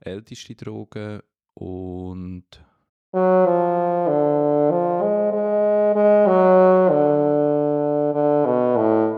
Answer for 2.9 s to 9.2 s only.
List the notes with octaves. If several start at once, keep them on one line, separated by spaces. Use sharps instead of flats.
F#3
F3
D3
F3
G#3
G#3
G#3
F#3
D3
D3
B2
A2